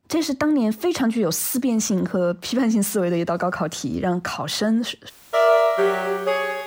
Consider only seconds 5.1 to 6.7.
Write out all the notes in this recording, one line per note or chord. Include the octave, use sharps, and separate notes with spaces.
A#4 D5 E5
F#3 G4
G#4 C#5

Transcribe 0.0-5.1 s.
这是当年非常具有思辨性和批判性思维的一道高考题，让考生